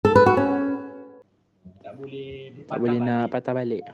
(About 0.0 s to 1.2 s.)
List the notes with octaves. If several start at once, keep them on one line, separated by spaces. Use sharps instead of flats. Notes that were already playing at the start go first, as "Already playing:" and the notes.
A4
B4
F#4
C#4